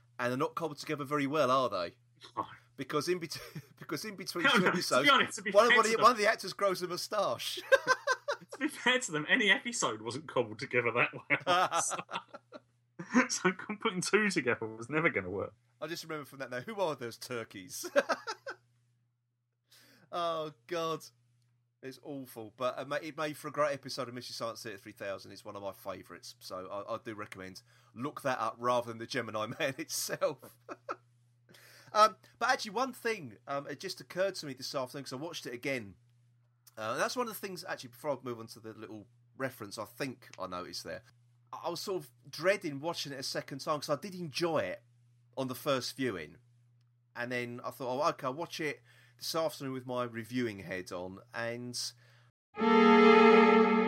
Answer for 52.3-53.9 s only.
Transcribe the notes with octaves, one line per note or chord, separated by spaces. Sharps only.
G3 A#3 G#4 A4